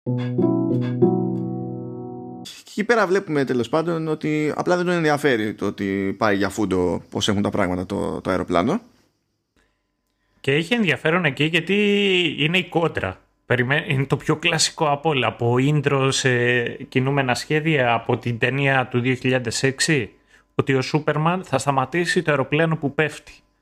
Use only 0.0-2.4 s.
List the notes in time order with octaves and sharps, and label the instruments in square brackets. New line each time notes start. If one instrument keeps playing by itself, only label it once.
[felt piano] B2
F#3 C#4 E4
B2
F#3 E4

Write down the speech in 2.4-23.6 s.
Και εκεί πέρα βλέπουμε τέλος πάντων ότι απλά δεν τον ενδιαφέρει το ότι πάει για φούντο πώς έχουν τα πράγματα το, το αεροπλάνο. Και έχει ενδιαφέρον εκεί γιατί είναι η κόντρα. Είναι το πιο κλασικό από όλα. Από ίντρο σε κινούμενα σχέδια από την ταινία του 2006 ότι ο Σούπερμαν θα σταματήσει το αεροπλάνο που πέφτει.